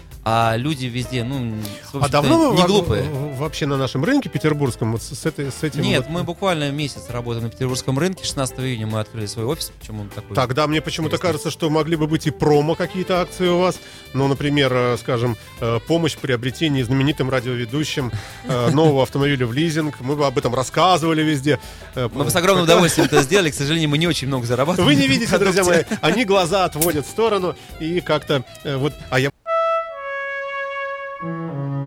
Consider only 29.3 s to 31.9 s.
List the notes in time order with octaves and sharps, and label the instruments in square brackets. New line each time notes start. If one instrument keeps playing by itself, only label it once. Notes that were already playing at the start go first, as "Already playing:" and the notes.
[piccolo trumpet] E5
C#5
[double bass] E3
C#3